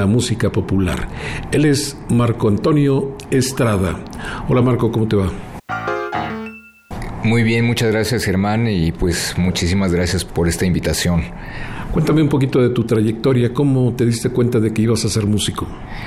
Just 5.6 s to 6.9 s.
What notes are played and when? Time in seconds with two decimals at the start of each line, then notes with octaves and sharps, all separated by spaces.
5.69 A1 F#5 G5 D6 F6
5.87 F4 G#4 C5 D6
6.12 D#2 A2 F5 F#5 G#5
6.30 A3
6.46 E7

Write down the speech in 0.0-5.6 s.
música popular. Él es Marco Antonio Estrada. Hola Marco, ¿cómo te va?